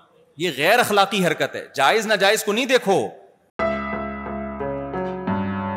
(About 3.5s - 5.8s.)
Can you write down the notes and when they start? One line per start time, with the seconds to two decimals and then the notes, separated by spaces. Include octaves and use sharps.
3.59 C#2 E5
3.93 C#2
4.26 C#2
4.60 C#3
4.93 F#3
5.27 G2